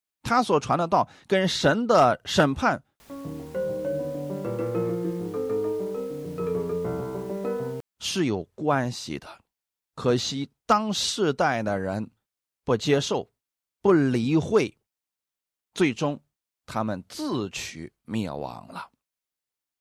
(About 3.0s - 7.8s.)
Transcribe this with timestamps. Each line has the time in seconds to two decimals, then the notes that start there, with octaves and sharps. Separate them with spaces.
3.10 C#4
3.25 D#2
3.39 D#3
3.54 G3 C5
3.69 D#2
3.84 D3 C#5
3.99 B3
4.14 D3
4.30 G3
4.44 A#2 B4
4.59 A#2 B4
4.74 F3 A#4
4.89 F3
5.05 F3
5.20 G#2
5.34 C4 A4
5.49 G#2 A4
5.64 D#4 A4
5.79 G3
5.95 C4 A#4
6.10 D3
6.24 F2
6.38 F2 A#4
6.47 A4
6.55 F2 G#4
6.69 F2 A4
6.85 C2
6.99 C2
7.15 G3
7.29 G3
7.44 B3 A#4
7.59 C3